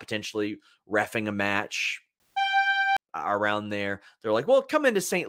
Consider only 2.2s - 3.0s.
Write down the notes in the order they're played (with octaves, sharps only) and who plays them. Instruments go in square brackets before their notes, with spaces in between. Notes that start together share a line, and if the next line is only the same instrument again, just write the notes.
[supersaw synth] G5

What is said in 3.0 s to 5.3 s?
around there. They're like, well, come into St.